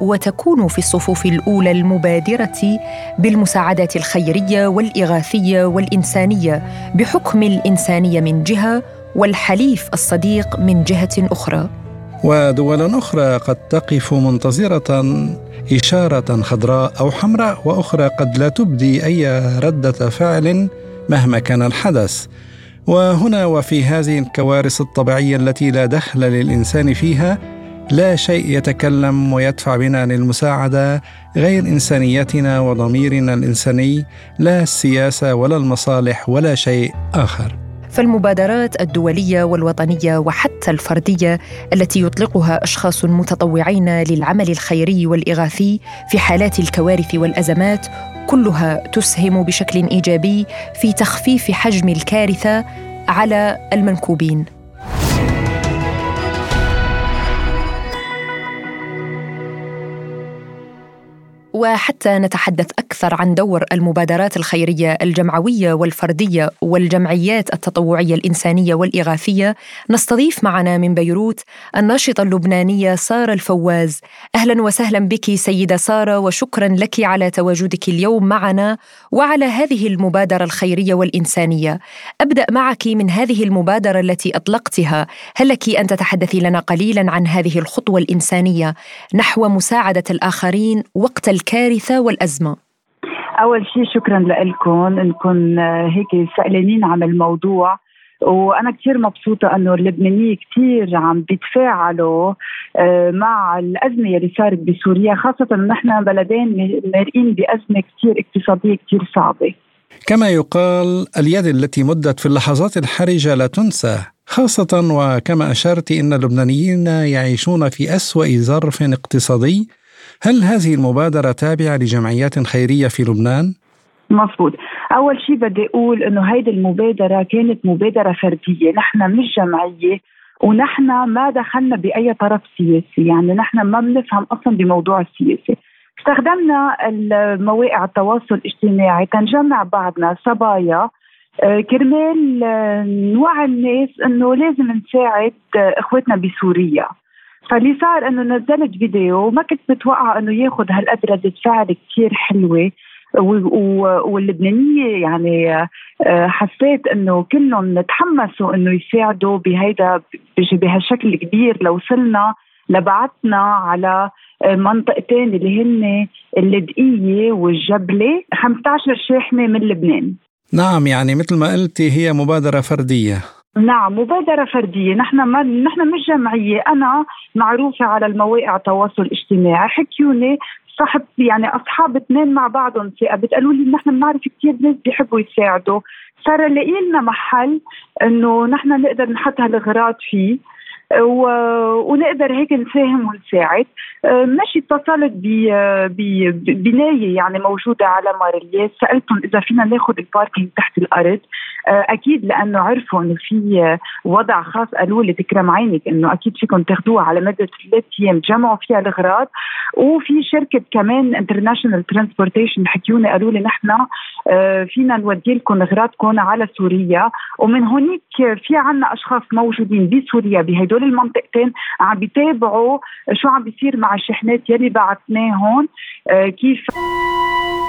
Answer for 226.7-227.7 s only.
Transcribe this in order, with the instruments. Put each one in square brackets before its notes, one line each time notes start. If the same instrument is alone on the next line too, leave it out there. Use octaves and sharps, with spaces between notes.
[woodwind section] F4 B5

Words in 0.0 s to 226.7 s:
وتكون في الصفوف الأولى المبادرة بالمساعدات الخيرية والإغاثية والإنسانية بحكم الإنسانية من جهة والحليف الصديق من جهة أخرى. ودول أخرى قد تقف منتظرة إشارة خضراء أو حمراء وأخرى قد لا تبدي أي ردة فعل مهما كان الحدث. وهنا وفي هذه الكوارث الطبيعية التي لا دخل للإنسان فيها لا شيء يتكلم ويدفع بنا للمساعدة غير إنسانيتنا وضميرنا الإنساني لا السياسة ولا المصالح ولا شيء آخر. فالمبادرات الدولية والوطنية وحتى الفردية التي يطلقها أشخاص متطوعين للعمل الخيري والإغاثي في حالات الكوارث والأزمات كلها تسهم بشكل إيجابي في تخفيف حجم الكارثة على المنكوبين. وحتى نتحدث أكثر عن دور المبادرات الخيرية الجمعوية والفردية والجمعيات التطوعية الإنسانية والإغاثية. نستضيف معنا من بيروت الناشطة اللبنانية سارة الفواز. أهلا وسهلا بك سيدة سارة وشكرا لك على تواجدك اليوم معنا وعلى هذه المبادرة الخيرية والإنسانية. أبدأ معك من هذه المبادرة التي أطلقتها. هل لك أن تتحدثي لنا قليلا عن هذه الخطوة الإنسانية نحو مساعدة الآخرين وقت الكارثة والأزمة. أول شيء شكرا لكم. أنكم هيك سألانين عن الموضوع. وأنا كثير مبسوطة إنه اللبنانية كثير عم بيتفاعلوا آه، مع الأزمة اللي صارت بسوريا خاصة نحن بلدين مارقين بأزمة كثير اقتصادية كثير صعبة. كما يقال اليد التي مدت في اللحظات الحرجة لا تنسى خاصة وكما أشرت إن اللبنانيين يعيشون في أسوأ ظرف اقتصادي هل هذه المبادرة تابعة لجمعيات خيرية في لبنان؟ مضبوط أول شيء بدي أقول أنه هيدي المبادرة كانت مبادرة فردية. نحن مش جمعية ونحن ما دخلنا بأي طرف سياسي. يعني نحن ما بنفهم أصلا بموضوع السياسي استخدمنا مواقع التواصل الاجتماعي تنجمع بعضنا صبايا آه، كرمال آه، نوعي الناس إنه لازم نساعد آه، إخواتنا بسوريا. فاللي صار إنه نزلت فيديو وما كنت متوقعة إنه ياخذ هالقد ردة فعل كثير حلوة واللبنانية يعني آه، حسيت إنه كلهم تحمسوا إنه يساعدوا بهيدا بهالشكل الكبير لو وصلنا لبعثنا على آه، منطقتين اللي هن اللدقية والجبلة 15 شاحنة من لبنان. نعم يعني مثل ما قلتي هي مبادرة فردية. نعم مبادرة فردية. نحن ما نحن مش جمعية. أنا معروفة على المواقع التواصل الاجتماعي. حكيوني صاحب يعني أصحاب اثنين مع بعضهم ثقة. بتقولوا لي نحن بنعرف كثير ناس بيحبوا يساعدوا. صار لقي لنا محل إنه نحن نقدر نحط هالاغراض فيه. و... ونقدر هيك نساهم ونساعد. آه، ماشي اتصلت ببناية يعني موجودة على مارلياس سألتهم إذا فينا ناخذ الباركينج تحت الأرض. آه، أكيد لأنه عرفوا إنه في وضع خاص. قالوا لي تكرم عينك إنه أكيد فيكم تاخذوها على مدى ثلاث أيام. تجمعوا فيها الأغراض. وفي شركة كمان international transportation حكيوني قالوا لي نحن آه، فينا نودي لكم أغراضكم على سوريا. ومن هونيك في عنا أشخاص موجودين بسوريا بهدول المنطقتين عم بيتابعوا شو عم بيصير مع الشحنات يلي بعثناهم كيف